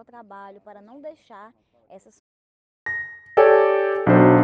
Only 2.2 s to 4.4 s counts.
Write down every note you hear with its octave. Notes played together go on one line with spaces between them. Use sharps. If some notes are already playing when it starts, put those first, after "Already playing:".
A#6
G4 A4 C#5 D5 G5 G#5
B1 F#3 D4 C5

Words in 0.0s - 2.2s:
trabalho para não deixar essas